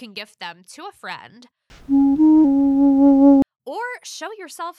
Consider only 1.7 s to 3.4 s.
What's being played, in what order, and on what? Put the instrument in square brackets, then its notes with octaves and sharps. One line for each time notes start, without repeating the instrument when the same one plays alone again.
[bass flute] C#4
D#4
C#4